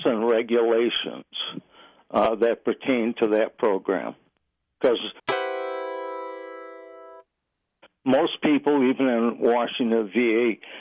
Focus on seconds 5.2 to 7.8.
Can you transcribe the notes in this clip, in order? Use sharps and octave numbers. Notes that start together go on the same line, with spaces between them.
E4 G4 G#4 B4 C5 F#5